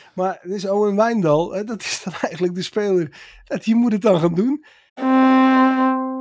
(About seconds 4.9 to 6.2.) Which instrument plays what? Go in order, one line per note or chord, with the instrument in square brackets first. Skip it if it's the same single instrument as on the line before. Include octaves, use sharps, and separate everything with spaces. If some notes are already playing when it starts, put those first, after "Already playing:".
[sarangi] C4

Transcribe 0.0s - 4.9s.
maar dus Owen Wijndal, dat is dan eigenlijk de speler. Dat die moet het dan gaan doen.